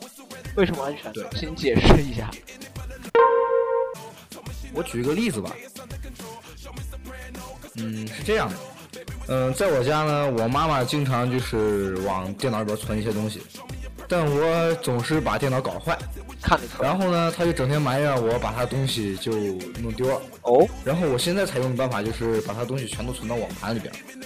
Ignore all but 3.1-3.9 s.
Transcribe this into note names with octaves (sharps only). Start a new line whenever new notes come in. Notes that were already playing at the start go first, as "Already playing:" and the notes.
A#4 C5